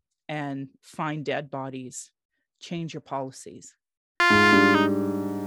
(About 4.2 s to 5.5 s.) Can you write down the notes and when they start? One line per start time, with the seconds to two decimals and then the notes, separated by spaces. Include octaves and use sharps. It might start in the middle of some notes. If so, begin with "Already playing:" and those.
Already playing: F4
4.30 G#2
4.52 G3 D4
4.75 D#4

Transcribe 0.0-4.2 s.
and find dead bodies, change your policies.